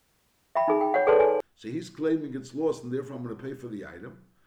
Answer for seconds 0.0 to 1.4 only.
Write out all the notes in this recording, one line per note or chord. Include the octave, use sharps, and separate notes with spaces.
E5 G5 B5
D#4 G#4
G5
C#5 F#5
G#4 A4 B4 D5 A5 C6
G#5